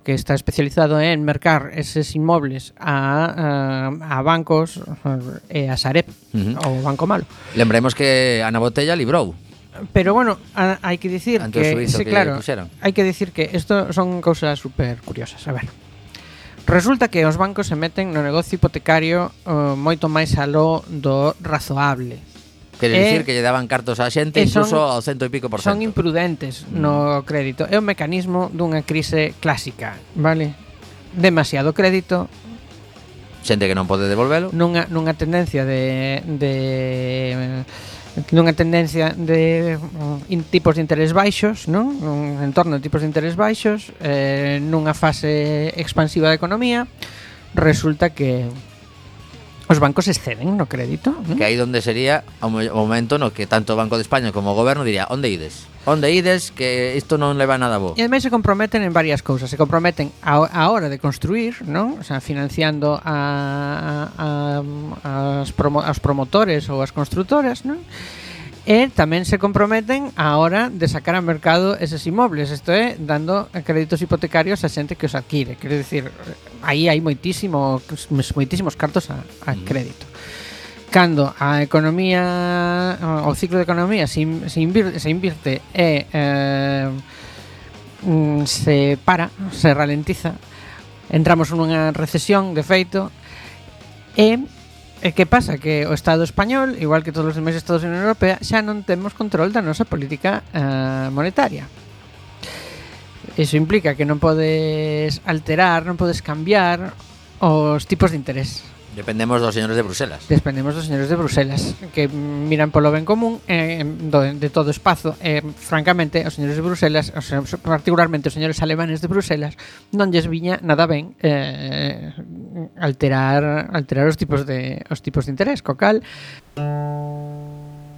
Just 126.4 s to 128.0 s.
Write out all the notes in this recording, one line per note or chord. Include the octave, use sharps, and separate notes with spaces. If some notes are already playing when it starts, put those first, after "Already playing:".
D3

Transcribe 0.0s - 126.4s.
que está especializado en mercar eses inmobles a, a, a bancos eh, e a Sareb, uh -huh. o Banco Malo. Lembremos que Ana Botella librou Pero bueno, a, hai que dicir Ante que, sí, que claro, puxeron. hai que dicir que isto son cousas super curiosas. A ver. Resulta que os bancos se meten no negocio hipotecario uh, moito máis aló do razoable. Quere eh, dicir que lle daban cartos á xente e incluso son, ao cento e pico por cento. Son imprudentes mm. no crédito. É o mecanismo dunha crise clásica, vale? Demasiado crédito, xente que non pode devolvelo. Nunha, nunha tendencia de, de nunha tendencia de mm, in, tipos de interés baixos, non? Un entorno de tipos de interés baixos, eh, nunha fase expansiva da economía, resulta que Os bancos exceden no crédito? ¿no? Que aí donde sería o momento no que tanto o Banco de España como o goberno diría onde ides? Onde ides que isto non leva nada bo. E ademais se comprometen en varias cousas. Se comprometen a, a hora de construir, non? O sea, financiando a, a, a, as, promo, as promotores ou as constructoras, non? E tamén se comprometen a hora de sacar ao mercado eses inmobles, isto é, dando créditos hipotecarios a xente que os adquire. Quero dicir, aí hai moitísimo, moitísimos cartos a, a mm. crédito. Cando a economía, o ciclo de economía se, invirte, se invirte e eh, mm, se para, se ralentiza, entramos nunha recesión, de feito, e E que pasa? Que o Estado español, igual que todos os demais Estados da Unión Europea, xa non temos control da nosa política eh, monetaria. Eso implica que non podes alterar, non podes cambiar os tipos de interés. Dependemos dos señores de Bruselas. Dependemos dos señores de Bruselas que miran polo ben común eh, do, de todo o espazo. Eh, francamente, os señores de Bruselas, os, particularmente os señores alemanes de Bruselas, non lles viña nada ben eh, alterar alterar os tipos de os tipos de interés, co cal